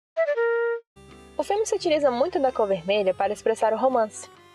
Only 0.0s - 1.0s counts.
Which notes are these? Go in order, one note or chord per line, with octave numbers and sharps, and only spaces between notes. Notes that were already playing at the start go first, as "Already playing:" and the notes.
E5
D5
A#4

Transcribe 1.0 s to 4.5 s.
O filme se utiliza muito da cor vermelha para expressar o romance.